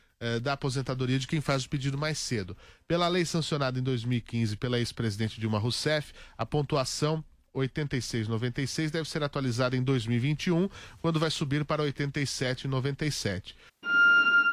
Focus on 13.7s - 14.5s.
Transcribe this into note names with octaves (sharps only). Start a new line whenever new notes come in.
F6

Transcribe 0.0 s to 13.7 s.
eh, da aposentadoria de quem faz o pedido mais cedo. Pela lei sancionada em 2015 pela ex-presidente Dilma Rousseff, a pontuação 86,96 deve ser atualizada em 2021, quando vai subir para 87,97.